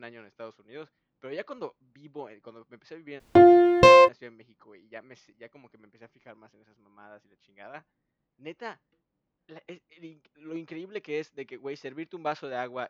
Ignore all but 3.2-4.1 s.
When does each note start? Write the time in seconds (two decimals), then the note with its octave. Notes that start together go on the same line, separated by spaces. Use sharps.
3.35 F4
3.83 C5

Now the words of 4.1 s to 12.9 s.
la Ciudad de México, y ya, me, ya como que me empecé a fijar más en esas mamadas y la chingada, neta, la- es- el lo increíble que es de que, güey, servirte un vaso de agua